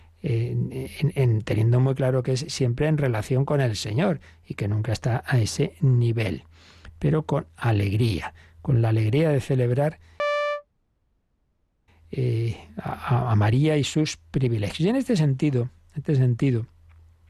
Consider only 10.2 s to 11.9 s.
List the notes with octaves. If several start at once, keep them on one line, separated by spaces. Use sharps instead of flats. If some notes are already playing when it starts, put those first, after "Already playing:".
Already playing: D5